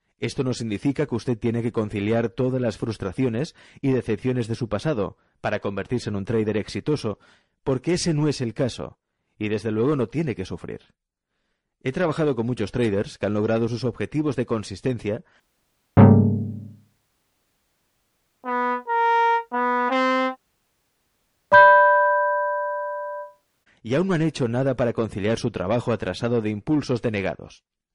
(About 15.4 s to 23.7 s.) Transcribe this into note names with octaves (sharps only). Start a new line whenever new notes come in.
G#2 C#3 G3 A3 A#3
B3
A#4
B3
C4
D5 B5 G6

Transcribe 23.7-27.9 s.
y aún no han hecho nada para conciliar su trabajo atrasado de impulsos denegados.